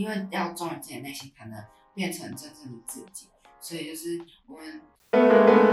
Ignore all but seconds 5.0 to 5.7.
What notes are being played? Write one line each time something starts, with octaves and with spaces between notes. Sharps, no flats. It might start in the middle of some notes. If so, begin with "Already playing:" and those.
A3 B3
G#3 A#3
A3 B3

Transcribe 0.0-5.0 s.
因为要忠于自己的内心，才能变成真正的自己。所以就是我们。